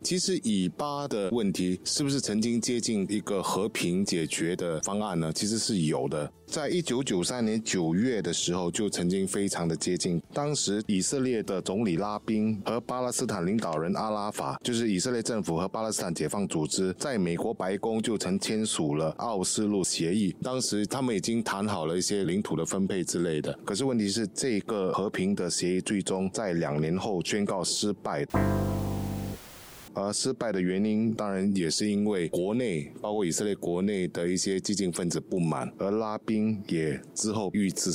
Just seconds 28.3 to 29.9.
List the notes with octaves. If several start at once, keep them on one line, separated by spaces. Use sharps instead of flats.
G1 G2 C3 C4 E4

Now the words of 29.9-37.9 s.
而失败的原因，当然也是因为国内，包括以色列国内的一些激进分子不满，而拉宾也之后遇刺。